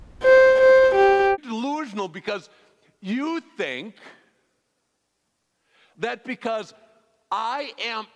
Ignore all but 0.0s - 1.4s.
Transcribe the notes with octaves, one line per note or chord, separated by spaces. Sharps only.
C5
C5
G4